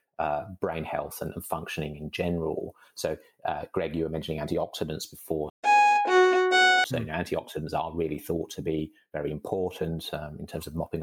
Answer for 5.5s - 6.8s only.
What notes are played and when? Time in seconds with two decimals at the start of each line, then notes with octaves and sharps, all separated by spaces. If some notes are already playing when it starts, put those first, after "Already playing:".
5.65 G#5
6.07 F#4
6.52 F#5